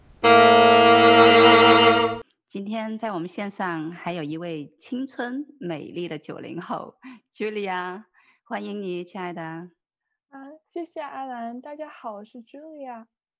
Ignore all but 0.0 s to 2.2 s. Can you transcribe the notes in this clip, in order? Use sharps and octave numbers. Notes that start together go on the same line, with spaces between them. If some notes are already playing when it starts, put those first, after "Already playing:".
A2 A#3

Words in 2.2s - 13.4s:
今天在我们线上还有一位青春美丽的九零后，Julia，欢迎你，亲爱的。啊谢谢阿兰，大家好，我是 Julia。